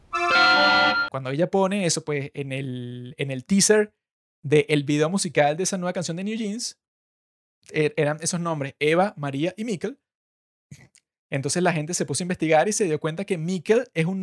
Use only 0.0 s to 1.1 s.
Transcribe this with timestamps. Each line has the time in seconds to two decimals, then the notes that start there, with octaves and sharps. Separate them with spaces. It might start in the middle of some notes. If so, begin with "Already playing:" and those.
0.14 F4 D6 E6
0.31 C5 F#5 F6
0.54 G3 D4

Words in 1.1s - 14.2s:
Cuando ella pone eso, pues, en el, en el teaser del video musical de esa nueva canción de New Jeans, er, eran esos nombres, Eva, María y Mikkel. Entonces la gente se puso a investigar y se dio cuenta que Mikkel es un